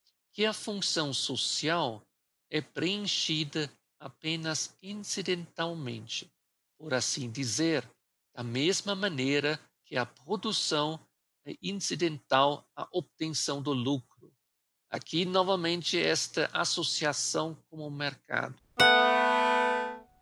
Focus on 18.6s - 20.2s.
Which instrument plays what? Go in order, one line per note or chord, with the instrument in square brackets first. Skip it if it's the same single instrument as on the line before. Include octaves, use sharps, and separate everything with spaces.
[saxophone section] A3 B3 [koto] F#5